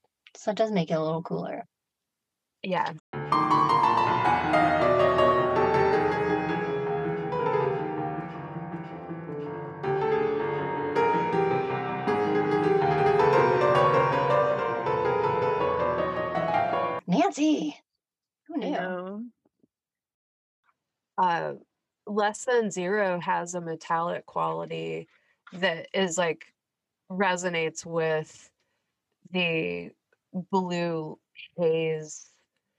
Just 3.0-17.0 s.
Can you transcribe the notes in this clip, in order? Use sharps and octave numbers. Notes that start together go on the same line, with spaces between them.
D2
D#3 C6 D6
D2 B5 C#6
A#2 A#5 C6
A#2 A5 B5
A5 B5
B1
E2 F#5 G#5
D#3
D#5 F5
E2
B2 D5 E5
E1 C#5 D#5
B2 C#5 D#5
F1
E2 G4 A4
F1 G4 A4
D#3 G#4
D#3 G#4
D#3 G#4
E3 G#4
C#3
D#2
E3
D#2
B4
A#4
C#3 A4
G#4
D#2 G4
D#3
D#2
E3
G1
E3
E3
F2
E3
D3
G1
G1
D2 G4
D3 A4
G#4
D3
G1
F#2
D3
A1 G#4 A#4
E3
E3 G4
C3
C2
C2
G#2 G#4
D#3
G#4
D#3
G#4
E3 G4
D#2
G#4
G4
D#2
G#4
F#1 A4 B4
B2 A#4 C5
F#1 C5 D5
D#2 B4 C#5
C#3 A#4 C5
C#3 B4 C#5
C2 C5 D5
C2
A#4 C5
A#2
E1 A4 B4
C3 G#4 A#4
E1 A4 B4
E1 A4 B4
E2 B4 C#5
B2 C5 D5
E3 C#5 D#5
A#1 C#5 D#5
E3 E5 F#5
G#5
A#1 F5 G5
A#1 B4 C#5